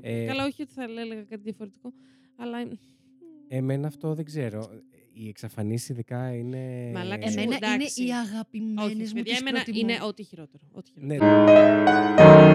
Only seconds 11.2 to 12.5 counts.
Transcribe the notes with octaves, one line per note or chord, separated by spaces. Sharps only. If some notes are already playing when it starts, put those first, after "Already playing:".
Already playing: A2 G#3 D#4
D#5
E5
F#5
F#2 D#3 F#3 A3 D#5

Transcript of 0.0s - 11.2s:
Ε, Καλά, όχι ότι θα έλεγα κάτι διαφορετικό, αλλά. Εμένα αυτό δεν ξέρω. Οι εξαφανίσει ειδικά είναι. Μαλάκα σου, Εμένα εντάξει. είναι οι αγαπημένε όχι, μου παιδιά, τις εμένα προτιμώ. είναι ό,τι χειρότερο. Ό,τι χειρότερο.